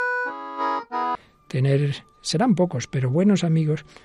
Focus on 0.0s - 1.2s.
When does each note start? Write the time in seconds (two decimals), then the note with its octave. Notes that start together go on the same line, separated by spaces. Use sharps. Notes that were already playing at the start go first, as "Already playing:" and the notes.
Already playing: B4
0.26 C#4 E4 G#4
0.59 A#4
0.91 B3 E4 G#4 A#4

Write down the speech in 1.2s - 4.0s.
Tener, serán pocos, pero buenos amigos